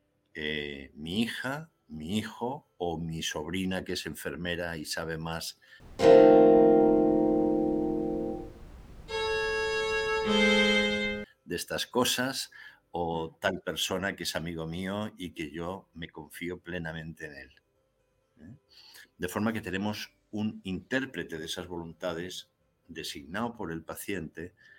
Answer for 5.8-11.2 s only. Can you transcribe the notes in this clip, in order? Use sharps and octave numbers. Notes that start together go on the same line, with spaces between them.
D#3 F3 A3 A#3 C4
A4 C#5
G#3 C5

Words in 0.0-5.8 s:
eh, mi hija, mi hijo o mi sobrina que es enfermera y sabe más